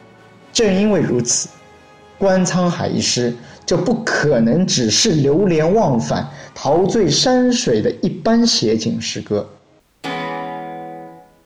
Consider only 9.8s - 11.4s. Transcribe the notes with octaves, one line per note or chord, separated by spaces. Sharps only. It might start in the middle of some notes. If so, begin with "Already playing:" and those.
E3 G#3 B3 C#4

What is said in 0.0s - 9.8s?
正因为如此，《观沧海》一诗就不可能只是流连忘返、陶醉山水的一般写景诗歌，